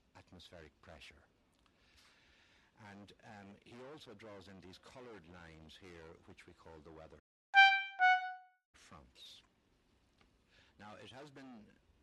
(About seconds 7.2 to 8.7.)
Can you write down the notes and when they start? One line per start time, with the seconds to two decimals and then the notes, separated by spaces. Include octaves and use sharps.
7.55 G5
8.01 F#5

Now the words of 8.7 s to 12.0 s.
fronts. Now, it has been